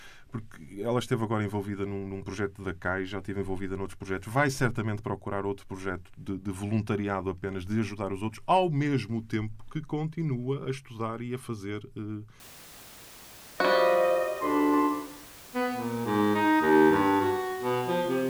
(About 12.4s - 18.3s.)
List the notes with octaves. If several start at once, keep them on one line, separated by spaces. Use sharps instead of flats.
F3 G3 F#4 D#5
D2 D4 B5 C6
B3
A#2
G#2
D#4
D#2
G2
F#4
B2
F3
C3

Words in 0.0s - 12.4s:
Porque ela esteve agora envolvida num, num projeto da CAI, já esteve envolvida noutros projetos. Vai certamente procurar outro projeto de, de voluntariado apenas, de ajudar os outros, ao mesmo tempo que continua a estudar e a fazer eh,